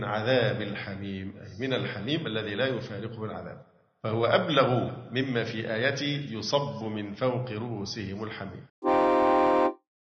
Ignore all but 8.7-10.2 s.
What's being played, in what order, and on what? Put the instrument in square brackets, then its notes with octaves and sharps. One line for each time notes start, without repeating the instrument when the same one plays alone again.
[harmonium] C4 D#4 F4 G4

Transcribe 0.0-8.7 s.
عذاب الحميم. أي من الحميم الذي لا يفارقه العذاب. فهو أبلغ مما في آيتي يصب من فوق رؤوسهم الحميم.